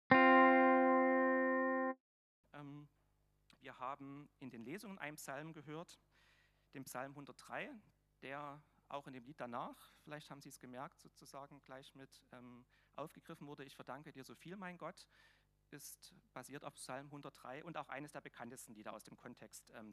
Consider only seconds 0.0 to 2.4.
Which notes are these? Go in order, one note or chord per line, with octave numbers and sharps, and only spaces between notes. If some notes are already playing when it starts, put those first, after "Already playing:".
C4 F4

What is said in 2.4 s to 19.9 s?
Ähm, wir haben in den Lesungen einen Psalm gehört, den Psalm 103, der auch in dem Lied danach, vielleicht haben Sie es gemerkt, sozusagen gleich mit ähm, aufgegriffen wurde. Ich verdanke dir so viel, mein Gott, ist basiert auf Psalm 103 und auch eines der bekanntesten Lieder aus dem Kontext ähm,